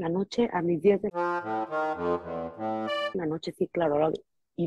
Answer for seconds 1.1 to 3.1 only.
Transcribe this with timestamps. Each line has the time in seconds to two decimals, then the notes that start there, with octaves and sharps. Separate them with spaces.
1.14 F3
1.42 A2
1.69 D#3
1.94 F2
2.20 E2
2.56 A2
2.87 D5